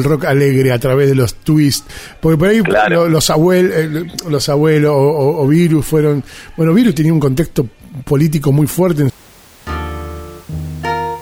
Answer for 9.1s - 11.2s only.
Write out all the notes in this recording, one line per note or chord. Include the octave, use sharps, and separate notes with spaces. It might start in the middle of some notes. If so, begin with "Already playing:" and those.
D#2 D3 F3
E2 D#3
F4 A#4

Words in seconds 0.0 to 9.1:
rock alegre a través de los twists, porque por ahí Claro. lo- los, abuelos, los abuelos o, o- o Virus fueron, bueno, Virus tenía un contexto político muy fuerte en